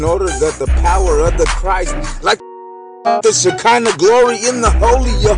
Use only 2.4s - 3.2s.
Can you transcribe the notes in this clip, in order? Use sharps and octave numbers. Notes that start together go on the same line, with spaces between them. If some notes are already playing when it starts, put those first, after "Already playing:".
Already playing: B3 F#4 A#4
G#3 A#3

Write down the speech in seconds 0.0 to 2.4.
order that the power of the Christ, like